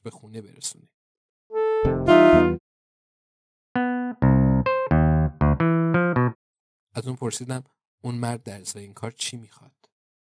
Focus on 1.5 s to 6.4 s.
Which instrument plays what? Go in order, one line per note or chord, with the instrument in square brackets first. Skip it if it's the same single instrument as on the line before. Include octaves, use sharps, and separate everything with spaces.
[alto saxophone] A4
[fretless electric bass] F1 C3 D#3
[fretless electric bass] E3 G3 [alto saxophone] D#4 [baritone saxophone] F4 [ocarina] E5
[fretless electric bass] E2 G3 B3
[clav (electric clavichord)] B3
C2
C5
D#2
D2
E3
F3
B2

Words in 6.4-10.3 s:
از اون پرسیدم اون مرد در ازای این کار چی می‌خواد؟